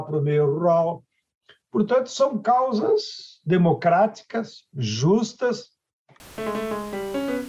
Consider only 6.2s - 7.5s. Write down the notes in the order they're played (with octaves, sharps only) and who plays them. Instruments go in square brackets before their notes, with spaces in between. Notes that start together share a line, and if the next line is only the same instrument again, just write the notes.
[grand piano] A3
G#3
A3
G#3
G3
C#4
B3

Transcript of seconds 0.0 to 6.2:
para o meio rural. Portanto, são causas democráticas, justas